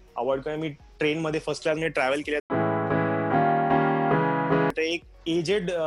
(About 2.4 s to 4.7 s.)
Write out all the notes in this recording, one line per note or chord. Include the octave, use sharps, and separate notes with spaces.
A2 E3 G#3 C#4 E4
A2 E3 G#3 C#4 E4
D#3 G3 A#3 C#4 F4
D#3 G3 A#3 C#4 F4
C#3 E3 G#3
C#3 E3 G#3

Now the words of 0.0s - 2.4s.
अवॉइड करून मी ट्रेनमध्ये फर्स्ट क्लासमध्ये ट्रॅव्हल केलं.